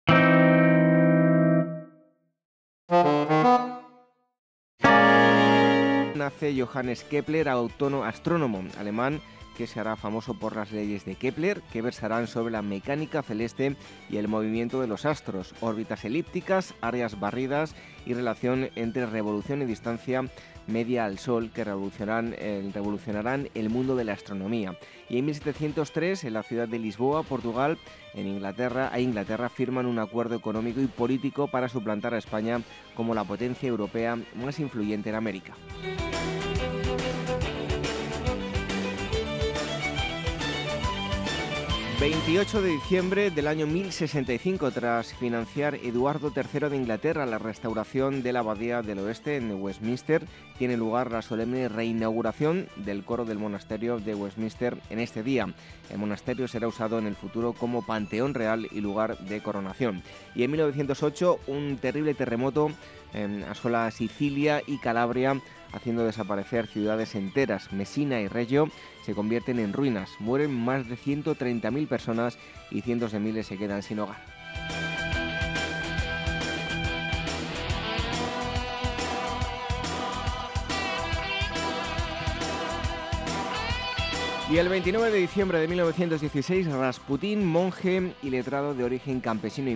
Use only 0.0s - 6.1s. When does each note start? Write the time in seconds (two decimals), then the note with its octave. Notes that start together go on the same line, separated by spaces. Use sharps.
0.09 E3 C4 D#4
2.91 F3
3.04 D3
3.28 D#3
3.43 B3
4.84 A#2 G#3 A#3 C#4 A#4 D5 G#5